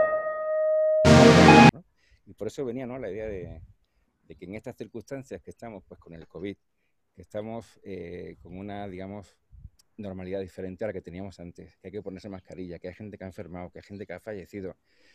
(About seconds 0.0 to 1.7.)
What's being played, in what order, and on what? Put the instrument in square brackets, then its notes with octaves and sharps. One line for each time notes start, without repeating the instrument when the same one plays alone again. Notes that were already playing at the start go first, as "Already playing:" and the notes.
Already playing: [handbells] D#5
[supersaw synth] F2 C3 D#3 A#3
[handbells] G#5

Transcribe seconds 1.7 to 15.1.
¿no? Y por eso venía, ¿no? La idea de, que en estas circunstancias que estamos, pues con el COVID, que estamos eh, con una, digamos, normalidad diferente a la que teníamos antes, que hay que ponerse mascarilla, que hay gente que ha enfermado, que hay gente que ha fallecido,